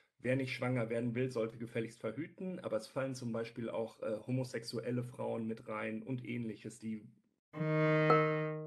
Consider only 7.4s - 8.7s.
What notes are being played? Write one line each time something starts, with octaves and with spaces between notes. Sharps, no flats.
D#3
A#4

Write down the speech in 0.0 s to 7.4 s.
wer nicht schwanger werden will, sollte gefälligst verhüten, aber es fallen zum Beispiel auch äh, homosexuelle Frauen mit rein und ähnliches, die